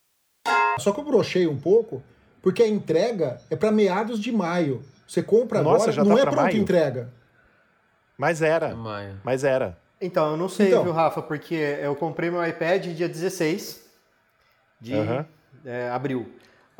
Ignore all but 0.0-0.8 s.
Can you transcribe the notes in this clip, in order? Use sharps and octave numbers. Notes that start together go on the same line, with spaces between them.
G#4 C5 F5 A#5